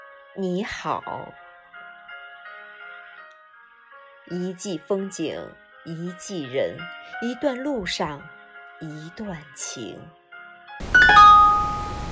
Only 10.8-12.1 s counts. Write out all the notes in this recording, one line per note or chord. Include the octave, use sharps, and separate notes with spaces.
F#6
A6
G#5
D#6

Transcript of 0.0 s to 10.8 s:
你好。一季风景，一季人，一段路上，一段情。